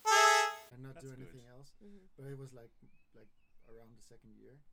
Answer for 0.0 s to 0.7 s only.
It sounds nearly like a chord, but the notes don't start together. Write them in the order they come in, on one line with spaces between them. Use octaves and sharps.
A4 G#4 E5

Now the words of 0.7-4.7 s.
and not that's do good. anything else. Mhm. But it was like like around the second year.